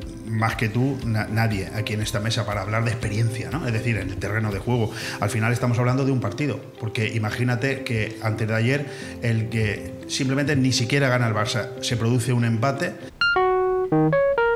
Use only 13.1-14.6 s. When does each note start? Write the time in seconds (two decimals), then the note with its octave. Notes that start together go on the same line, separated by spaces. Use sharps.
13.21 F6
13.36 F#4
13.92 D#3
14.13 C#5
14.38 A#4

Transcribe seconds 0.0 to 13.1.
más que tú, na- nadie aquí en esta mesa para hablar de experiencia, ¿no? Es decir, en el terreno de juego. Al final estamos hablando de un partido, porque imagínate que antes de ayer el que simplemente ni siquiera gana el Barça, se produce un empate